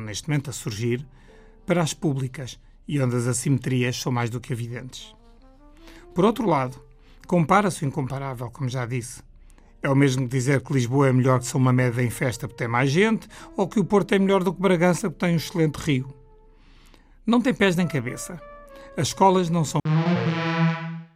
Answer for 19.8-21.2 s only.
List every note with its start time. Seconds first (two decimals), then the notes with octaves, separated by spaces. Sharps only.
19.85 D#3
19.95 E3
20.05 F3
20.16 A#2
20.26 E3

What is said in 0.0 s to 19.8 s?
neste momento a surgir para as públicas e onde as assimetrias são mais do que evidentes. Por outro lado, compara-se o incomparável, como já disse. É o mesmo dizer que Lisboa é melhor que São Mamede em festa porque tem mais gente ou que o Porto é melhor do que Bragança porque tem um excelente rio. Não tem pés nem cabeça. As escolas não são